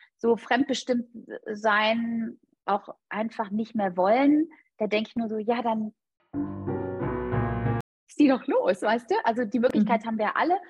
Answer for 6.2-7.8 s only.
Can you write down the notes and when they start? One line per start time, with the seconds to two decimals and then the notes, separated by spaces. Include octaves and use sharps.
6.33 G1 G2 D3
6.67 B2 F#3 C#4 G4 A#4
7.00 B1 B2 F#3 B3
7.32 B1 A#2 A#3
7.65 A#2 A#3